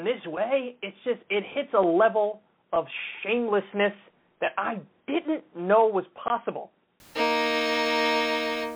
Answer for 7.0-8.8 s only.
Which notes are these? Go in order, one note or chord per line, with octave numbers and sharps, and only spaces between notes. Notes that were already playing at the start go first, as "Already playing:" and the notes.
A#3 D#4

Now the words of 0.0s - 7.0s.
this way, it's just it hits a level of shamelessness that I didn't know was possible.